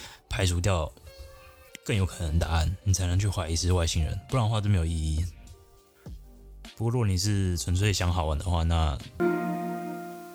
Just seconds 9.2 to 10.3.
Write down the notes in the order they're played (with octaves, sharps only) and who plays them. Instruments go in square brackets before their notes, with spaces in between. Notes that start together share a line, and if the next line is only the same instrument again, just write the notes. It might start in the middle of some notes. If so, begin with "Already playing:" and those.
Already playing: [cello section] F3 A#3 D#4 [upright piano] F4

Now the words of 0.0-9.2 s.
排除掉更有可能的答案，你才能去怀疑是外星人，不然的话就没有意义。不过如果你是纯粹想好玩的话，那